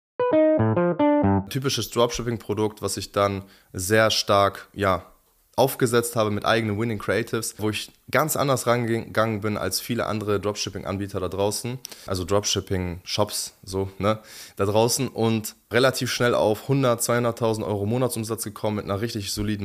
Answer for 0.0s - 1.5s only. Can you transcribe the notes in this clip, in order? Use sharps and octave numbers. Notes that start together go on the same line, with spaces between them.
B4
D#4
A2
F3
D4
G2